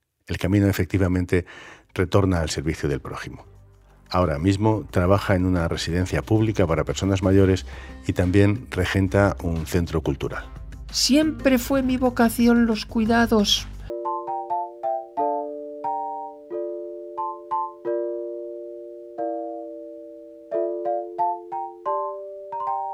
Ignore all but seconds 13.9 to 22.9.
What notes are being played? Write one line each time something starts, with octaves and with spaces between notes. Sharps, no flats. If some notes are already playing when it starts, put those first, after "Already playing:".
Already playing: F4 A#4 D5
A5 C6
G5 A#5
F5 A5
E5 G5
D4 A4 D5 F5 A5
G5 A#5
F4 A4 D5
A5 C6
A5 C6
F4 A#4 D5
E4 A#4 D5 F5
F4 A4 D5 E5
D5 F5
F5 A5
G5 A#5
G4 D5 A5 C6
A#5
C6
G5 A#5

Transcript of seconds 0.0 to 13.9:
El camino efectivamente retorna al servicio del prójimo. Ahora mismo trabaja en una residencia pública para personas mayores y también regenta un centro cultural. Siempre fue mi vocación los cuidados.